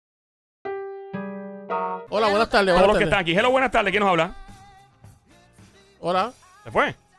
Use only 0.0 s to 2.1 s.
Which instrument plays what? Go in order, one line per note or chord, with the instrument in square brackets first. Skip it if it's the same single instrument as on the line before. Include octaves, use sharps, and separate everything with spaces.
[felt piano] G4
[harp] G3 G#4
[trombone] F#3 [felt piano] A#4 E5 D#6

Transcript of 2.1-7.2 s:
Hola, buenas tardes. Todos los que están aquí. Hello, buenas tardes. ¿Quién nos habla? Hola. ¿Se fue?